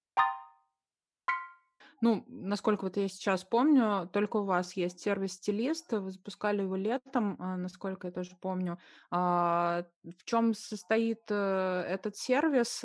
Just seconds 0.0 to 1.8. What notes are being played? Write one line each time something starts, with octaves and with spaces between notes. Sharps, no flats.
G5 A#5 C6 D#6 A6
C6 F6 B6 C#7